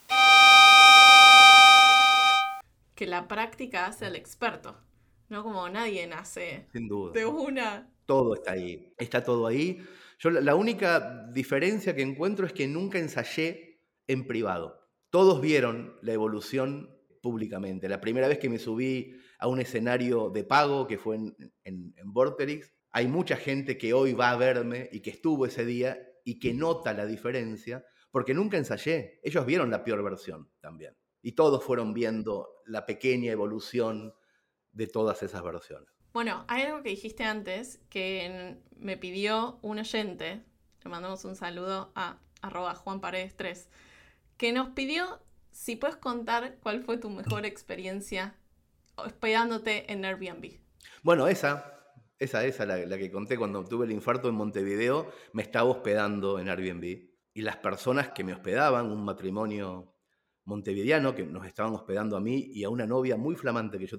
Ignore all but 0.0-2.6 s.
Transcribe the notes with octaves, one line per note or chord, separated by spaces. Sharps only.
G5 D#6